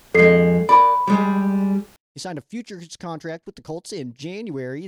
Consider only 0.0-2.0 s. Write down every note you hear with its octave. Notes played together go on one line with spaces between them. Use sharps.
F2 G#3 A4 C7
A#4 D5 B5
G3 G#3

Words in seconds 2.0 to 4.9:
He signed a futures contract with the Colts in January.